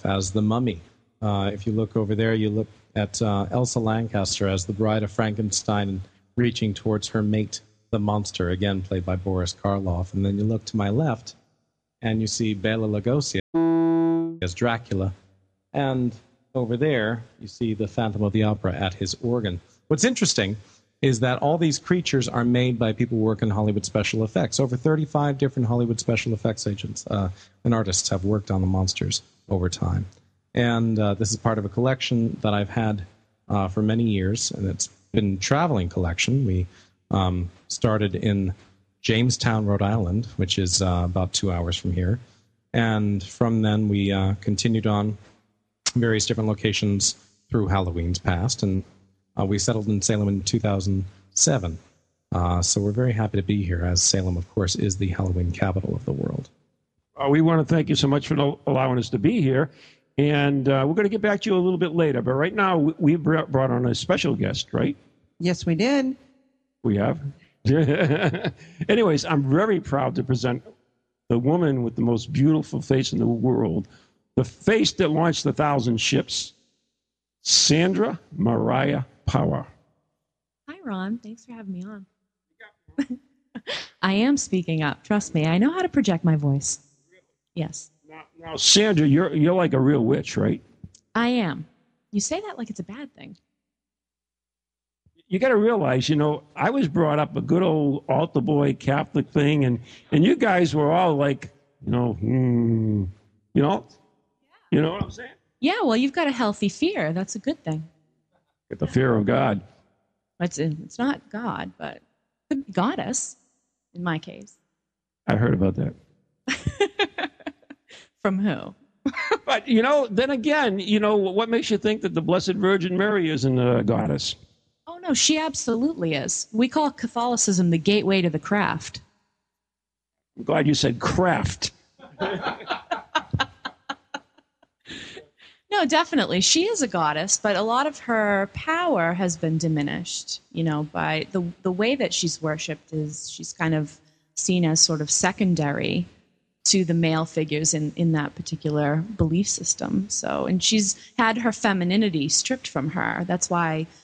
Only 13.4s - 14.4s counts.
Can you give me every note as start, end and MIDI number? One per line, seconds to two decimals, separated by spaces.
13.55 14.35 52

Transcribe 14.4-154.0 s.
as Dracula. And over there, you see the Phantom of the Opera at his organ. What's interesting is that all these creatures are made by people who work in Hollywood special effects. Over 35 different Hollywood special effects agents uh, and artists have worked on the monsters over time. And uh, this is part of a collection that I've had uh, for many years, and it's been traveling collection. We um, started in Jamestown, Rhode Island, which is uh, about two hours from here. And from then, we uh, continued on various different locations through Halloween's past, and uh, we settled in Salem in 2007. Uh, so we're very happy to be here, as Salem, of course, is the Halloween capital of the world. Uh, we want to thank you so much for allowing us to be here. And uh, we're going to get back to you a little bit later. But right now, we, we brought brought on a special guest, right? Yes, we did. We have. Anyways, I'm very proud to present the woman with the most beautiful face in the world, the face that launched a thousand ships, Sandra Mariah Power. Hi, Ron. Thanks for having me on. I am speaking up. Trust me. I know how to project my voice. Yes, Now, Sandra, you're you're like a real witch, right? I am. You say that like it's a bad thing. you got to realize, you know, I was brought up a good old altar boy Catholic thing, and and you guys were all like, you know, hmm, you know, you know what I'm saying? Yeah, well, you've got a healthy fear. That's a good thing. Get the fear of God. It's, it's not God, but could be goddess in my case. I heard about that. From who? But you know, then again, you know, what makes you think that the Blessed Virgin Mary isn't a goddess? Oh, no, she absolutely is. We call Catholicism the gateway to the craft. I'm glad you said craft. No, definitely. She is a goddess, but a lot of her power has been diminished, you know, by the the way that she's worshipped is she's kind of seen as sort of secondary to the male figures in, in that particular belief system. So, and she's had her femininity stripped from her. That's why